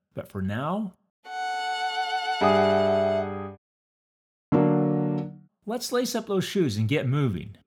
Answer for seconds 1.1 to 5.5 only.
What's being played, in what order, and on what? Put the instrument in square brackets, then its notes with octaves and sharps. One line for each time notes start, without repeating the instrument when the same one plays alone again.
[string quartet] A4 F#5
[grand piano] G2 G#4 D#6 [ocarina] E5
[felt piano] D3 F#3 A#3 D4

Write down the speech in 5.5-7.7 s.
let's lace up those shoes and get moving.